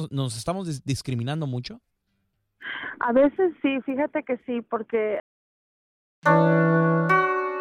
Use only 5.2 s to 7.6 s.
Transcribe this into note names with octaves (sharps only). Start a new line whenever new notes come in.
E3 C#4 D4
F#4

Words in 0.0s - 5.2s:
nos, nos estamos dis- discriminando mucho? A veces sí, fíjate que sí, porque